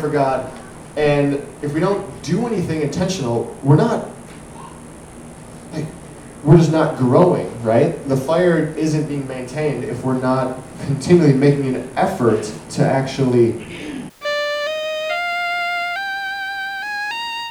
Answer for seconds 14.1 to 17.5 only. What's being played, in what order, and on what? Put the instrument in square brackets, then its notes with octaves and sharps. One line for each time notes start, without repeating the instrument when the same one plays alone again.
[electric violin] D5
D#5
F5
G5
G#5
A#5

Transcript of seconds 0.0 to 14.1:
for God, and if we don't do anything intentional, we're not like we're just not growing, right? The fire isn't being maintained if we're not continually making an effort to actually